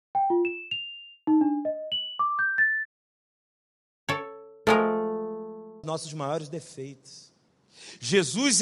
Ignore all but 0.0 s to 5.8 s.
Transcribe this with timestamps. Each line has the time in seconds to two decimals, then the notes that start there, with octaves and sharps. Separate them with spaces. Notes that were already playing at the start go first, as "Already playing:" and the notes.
0.15 G5
0.30 F4
0.45 E7
0.71 F7
1.27 D#4
1.41 D4
1.65 D#5
1.92 F#7
2.19 D6
2.39 G6
2.58 A6
4.09 A4 C#5
4.67 F3 G#3 A3 A#4